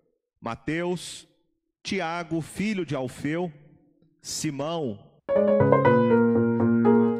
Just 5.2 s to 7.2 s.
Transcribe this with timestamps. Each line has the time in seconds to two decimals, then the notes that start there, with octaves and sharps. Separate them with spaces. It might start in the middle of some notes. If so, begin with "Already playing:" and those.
5.29 C#5
5.35 G#3 D5
5.48 C#5
5.60 C#3 B4
5.72 C5
5.85 A#2 B4
6.10 A#3 A#4
6.35 A#2
6.60 A#2
6.85 A#3 G#4